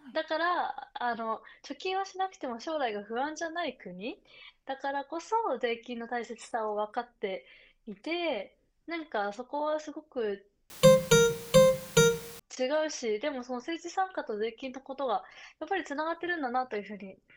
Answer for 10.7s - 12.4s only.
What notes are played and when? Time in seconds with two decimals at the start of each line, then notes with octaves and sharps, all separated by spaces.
10.84 C5
11.12 A#4
11.54 C5
11.97 A#4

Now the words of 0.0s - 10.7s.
だから、あの、貯金はしなくても将来が不安じゃない国？だからこそ税金の大切さを分かっていて、なんかそこはすごく